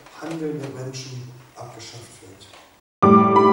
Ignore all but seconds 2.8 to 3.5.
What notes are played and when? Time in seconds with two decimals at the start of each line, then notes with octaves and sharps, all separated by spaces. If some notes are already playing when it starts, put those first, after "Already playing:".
3.02 A2 G3 D6
3.36 B5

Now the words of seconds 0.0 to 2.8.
Handel mit Menschen abgeschafft wird,